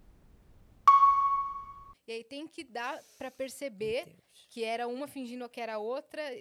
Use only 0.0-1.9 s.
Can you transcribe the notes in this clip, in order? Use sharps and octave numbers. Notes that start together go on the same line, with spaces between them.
C#6